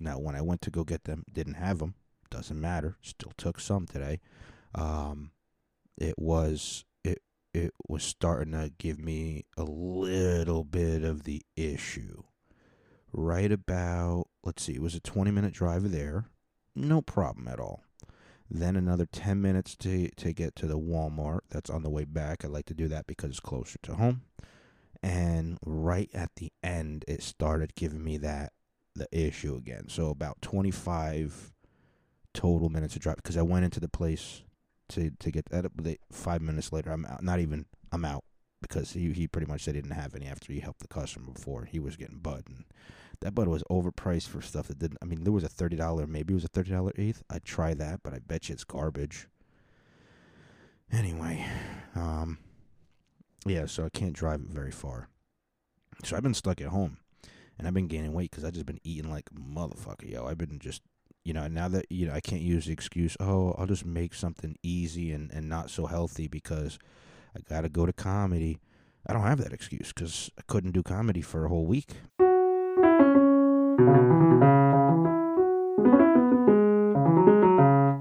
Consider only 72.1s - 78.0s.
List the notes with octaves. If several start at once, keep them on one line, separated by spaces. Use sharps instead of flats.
F#4
F#4
E4
C#4
C#4
B2
C#3
B2
E3
E3
B2
C#3
C#3
E3
E4
F#4
G#3
B3
C#4
E4
B3
B3
G#3
C#3
E3
F#3
G#3
F#3
C#3